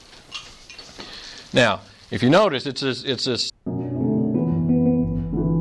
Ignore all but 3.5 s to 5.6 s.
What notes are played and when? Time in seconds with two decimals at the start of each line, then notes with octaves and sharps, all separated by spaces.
3.66 F#2 B2
3.83 D4
3.95 C3
4.01 D3 A3
4.18 D4
4.34 E3 B3
4.52 F#2
4.69 B3
4.86 B3
5.03 G1
5.20 G1
5.33 D3
5.37 E3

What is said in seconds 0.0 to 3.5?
Now, if you notice, it's this, it's this